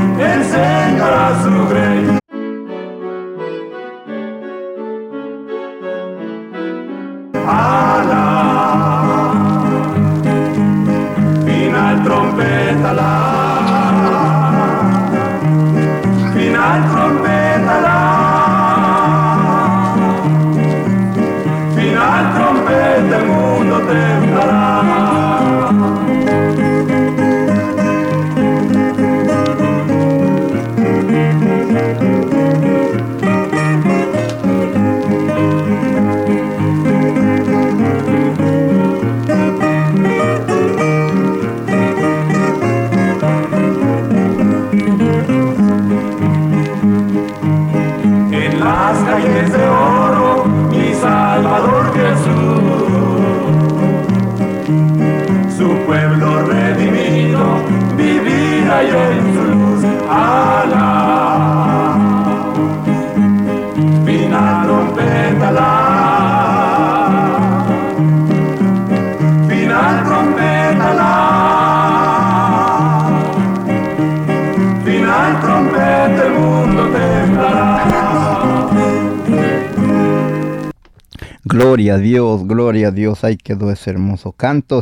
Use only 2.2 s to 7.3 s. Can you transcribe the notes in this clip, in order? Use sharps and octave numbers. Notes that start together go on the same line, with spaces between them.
A3 C#4 E4
F#3 B3 F#4 A4 D5
F#3 C#4 F#4
E3 A3 E4 B4
B3 F#4 B4
D3 A3 D4 G4 C#5
C#4 F#4 C#5
A3 D4 A4
D3 A3 C#4
C#4 F#4 A4 C#5
F#3 A3 C#4 F#4 C#5
E3 A3 E4
F#3 B3 E4 B4
G3 C#4 F#4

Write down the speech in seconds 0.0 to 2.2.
el Señor a su grey.